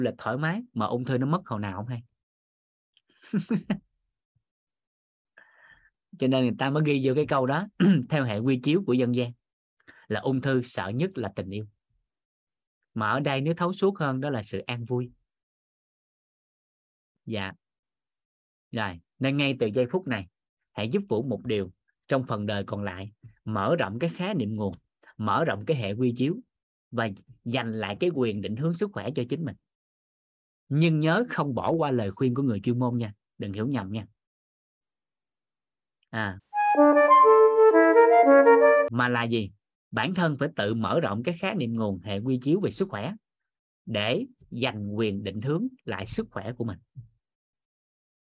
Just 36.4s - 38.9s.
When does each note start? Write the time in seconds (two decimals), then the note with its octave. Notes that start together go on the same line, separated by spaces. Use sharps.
36.54 G#5
36.76 D4
36.94 D5
37.09 C6
37.24 A4
37.55 A4
37.72 E4
37.94 A#4
38.10 F5
38.24 C#4
38.44 A#4
38.60 D5